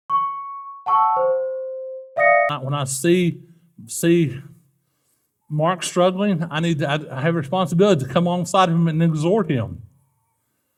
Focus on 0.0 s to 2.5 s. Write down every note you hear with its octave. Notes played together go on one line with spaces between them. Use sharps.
C#6
F#5 A5 C#6 E6
C5
D5 E5 F5 D#6 A#6 C#7